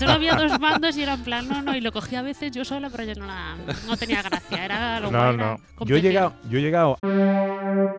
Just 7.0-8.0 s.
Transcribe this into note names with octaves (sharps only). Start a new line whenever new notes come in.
G3